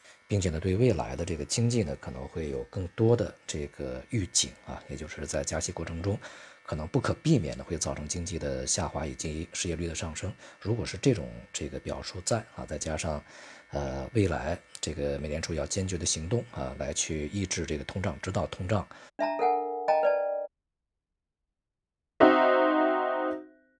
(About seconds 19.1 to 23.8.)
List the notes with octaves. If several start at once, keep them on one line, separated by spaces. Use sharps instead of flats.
D4 E5 A5 A#5
A4 A#4 F#5 G#5
D#5 G5 A5 A#5
B4 D5 A5
C4 D#4 F#4 C5 E5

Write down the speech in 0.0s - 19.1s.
并且呢，对未来的这个经济呢，可能会有更多的这个预警啊，也就是在加息过程中，可能不可避免的会造成经济的下滑以及失业率的上升。如果是这种这个表述在啊，再加上呃未来。这个美联储要坚决的行动啊，来去抑制这个通胀，直到通胀，